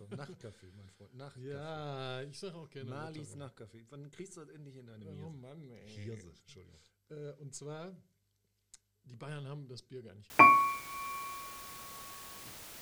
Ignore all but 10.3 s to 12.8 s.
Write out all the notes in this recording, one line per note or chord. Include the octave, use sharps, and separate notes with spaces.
C#6 D7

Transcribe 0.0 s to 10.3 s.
Nachtcafé, mein Freund. Nachtcafé. Ja, ich sage auch gerne. Marlies. Nachtcafé. Wann kriegst du das endlich in deine Oh Hirse? Mann, ey. Hirse, Entschuldigung. Äh, und zwar, die Bayern haben das Bier gar nicht